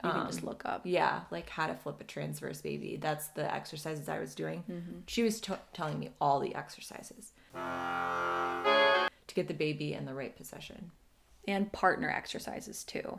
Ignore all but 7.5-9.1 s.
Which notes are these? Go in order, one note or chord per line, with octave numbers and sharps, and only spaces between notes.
F2 C3
D3 A3 G#4 C#5
F#4 C5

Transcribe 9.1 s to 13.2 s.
to get the baby in the right position. And partner exercises too.